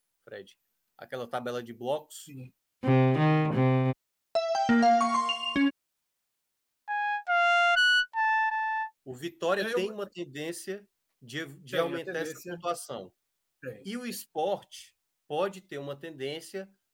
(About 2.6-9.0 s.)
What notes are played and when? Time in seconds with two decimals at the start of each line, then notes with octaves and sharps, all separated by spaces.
2.84 C3
3.18 D#3
3.54 C3
4.35 E5
4.55 G5
4.69 A#3
4.83 F5
5.01 C#6
5.14 C6
5.29 F7
5.56 C#4
6.89 G#5
7.29 F5
7.76 F#6
8.15 A5
8.51 A5